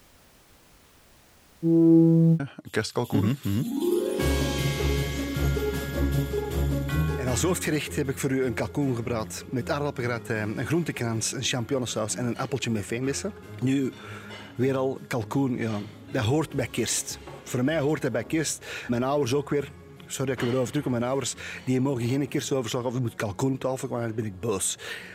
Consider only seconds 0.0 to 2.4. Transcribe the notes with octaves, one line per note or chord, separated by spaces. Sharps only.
E3